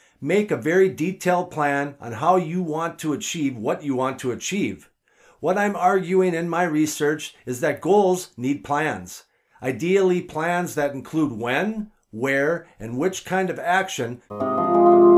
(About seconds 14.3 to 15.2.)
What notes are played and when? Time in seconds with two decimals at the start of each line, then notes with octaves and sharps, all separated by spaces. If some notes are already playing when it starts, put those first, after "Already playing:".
Already playing: G#2 D#5
14.40 C3 D#4
14.58 F3
14.64 D#4
14.74 G#3
14.86 F4
14.92 C3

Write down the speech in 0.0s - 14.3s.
make a very detailed plan on how you want to achieve what you want to achieve. What I'm arguing in my research is that goals need plans. Ideally, plans that include when, where, and which kind of action